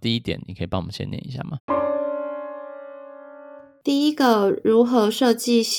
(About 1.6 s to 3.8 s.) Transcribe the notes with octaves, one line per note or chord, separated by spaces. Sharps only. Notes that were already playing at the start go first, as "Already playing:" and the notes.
C#4 D4 C6 D6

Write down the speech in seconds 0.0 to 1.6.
第一点，你可以帮我们先念一下吗？